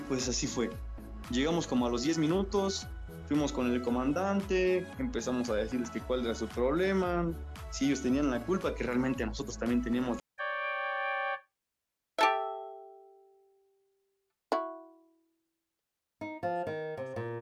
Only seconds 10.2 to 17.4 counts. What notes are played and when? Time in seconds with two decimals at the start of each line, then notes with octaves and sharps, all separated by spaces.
10.39 C#5 D5 G5
12.18 G4 A4 E5
14.52 E4 F#4
16.21 D#4
16.43 F3
16.67 D#3
16.97 C3
17.16 A#2